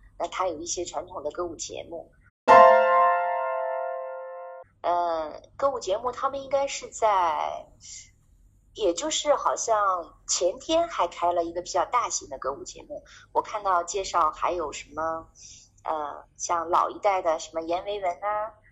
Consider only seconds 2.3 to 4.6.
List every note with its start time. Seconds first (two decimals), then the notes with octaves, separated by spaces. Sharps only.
2.48 C5 E5 F5 A5 A#5 C6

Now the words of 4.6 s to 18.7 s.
呃，歌舞节目他们应该是在。也就是好像前天还开了一个比较大型的歌舞节目，我看到介绍还有什么，呃，像老一代的什么阎维文啊，